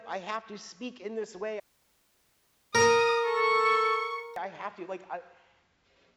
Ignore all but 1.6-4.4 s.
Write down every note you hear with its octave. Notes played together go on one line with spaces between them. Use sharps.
A#4 D#6
A4 C#6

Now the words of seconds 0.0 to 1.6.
I have to speak in this way.